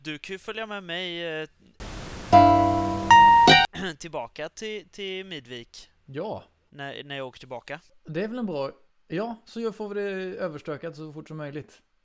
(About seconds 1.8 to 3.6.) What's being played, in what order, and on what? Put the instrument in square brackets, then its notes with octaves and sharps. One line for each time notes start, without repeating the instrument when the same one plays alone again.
[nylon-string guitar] G2 E4 F5
[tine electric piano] A#5
[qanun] F#5 G5 A#5